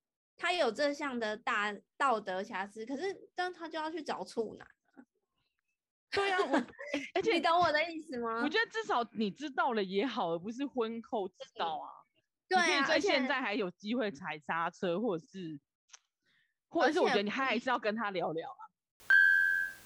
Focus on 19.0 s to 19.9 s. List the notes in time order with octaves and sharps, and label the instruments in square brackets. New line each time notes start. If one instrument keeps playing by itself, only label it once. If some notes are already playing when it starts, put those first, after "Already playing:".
[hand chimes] G6 G#6